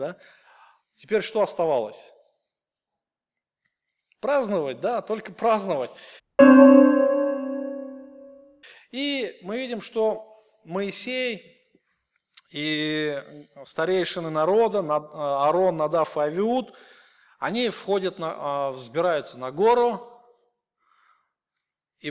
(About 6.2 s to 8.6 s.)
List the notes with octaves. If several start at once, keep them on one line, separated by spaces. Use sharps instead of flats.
C4 D4 C5 C#5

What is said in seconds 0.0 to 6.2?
да. Теперь что оставалось? Праздновать, да, только праздновать.